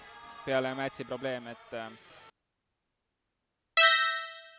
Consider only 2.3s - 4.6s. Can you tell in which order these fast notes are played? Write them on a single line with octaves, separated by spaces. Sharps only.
E5 G6 A#6